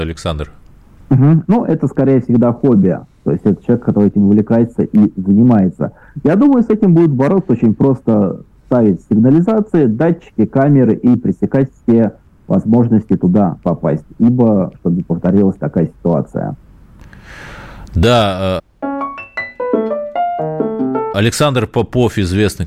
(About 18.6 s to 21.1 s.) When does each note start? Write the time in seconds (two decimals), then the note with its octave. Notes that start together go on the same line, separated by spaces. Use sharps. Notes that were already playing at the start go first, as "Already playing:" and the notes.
18.82 C#4
19.01 C#6
19.18 E7
19.37 B6
19.60 B4
19.73 A3
19.90 D5
20.15 F5
20.39 D#3
20.60 A3
20.79 C3
20.95 A4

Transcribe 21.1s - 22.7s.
э, Александр Попов, известный